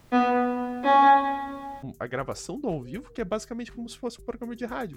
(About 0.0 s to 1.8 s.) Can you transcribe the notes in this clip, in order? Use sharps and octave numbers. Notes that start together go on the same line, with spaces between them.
B3
C#4